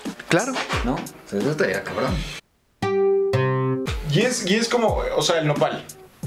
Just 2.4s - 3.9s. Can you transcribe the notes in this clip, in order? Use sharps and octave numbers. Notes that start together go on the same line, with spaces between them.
G4
C3